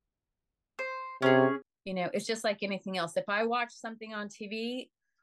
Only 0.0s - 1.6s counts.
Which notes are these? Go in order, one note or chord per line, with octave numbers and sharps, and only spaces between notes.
C5
C3 C#4 G#4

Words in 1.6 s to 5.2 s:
you know, it's just like anything else. If I watch something on TV